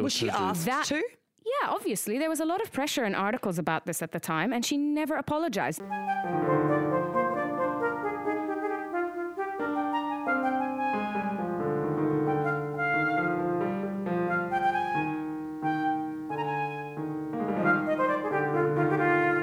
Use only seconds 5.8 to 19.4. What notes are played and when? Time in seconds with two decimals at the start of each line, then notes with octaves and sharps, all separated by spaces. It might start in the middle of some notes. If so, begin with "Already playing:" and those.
Already playing: G3
5.90 G#5
6.07 G5
6.23 F3 G5
6.33 D#3
6.42 D3 C5
6.52 D#3
6.68 D5
6.90 F3 C5
7.13 A#3 C5
7.31 C5
7.35 D4 D5
7.58 D4 C5
7.80 A#4
8.02 G#4
8.25 D#4 G#4
8.47 G4
8.61 G#4
8.69 G4
8.92 F4
9.14 F4
9.37 G4
9.58 D4 A#4
9.75 G5
9.92 A#5
10.10 G#5
10.26 C4 F5
10.43 G5
10.60 G#5
10.77 G#5
10.93 G#3
11.15 G3
11.38 F3
11.60 D3
11.83 D#3
11.98 D#3
12.05 D3
12.27 D3 G5
12.44 F5
12.74 G5
12.77 F5
12.94 D#3
13.17 F3
13.38 F3
13.61 G3
13.83 G3
14.06 F3
14.28 F3 F5
14.51 G5
14.63 G5
14.73 G#5
14.95 D#3
15.62 D#3 G5
16.30 D3 G#5
16.37 A#5
16.45 G#5
16.97 D#3
17.33 A#3
17.40 G#3
17.48 G3
17.56 F3 D#5
17.63 D#3 F5
17.87 D#5
17.98 C5
18.08 D5
18.23 G#4
18.31 D3 G4
18.53 D3 F4
18.65 D3
18.76 D#3 F4
18.90 G4
18.98 F4